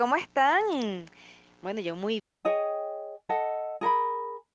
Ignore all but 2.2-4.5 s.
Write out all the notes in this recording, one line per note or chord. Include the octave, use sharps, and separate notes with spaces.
G#4 C#5 D#5 G5
A4 D#5 F#5
G#4 A#4 A#5 B5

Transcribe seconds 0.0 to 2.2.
¿cómo están? Bueno, yo muy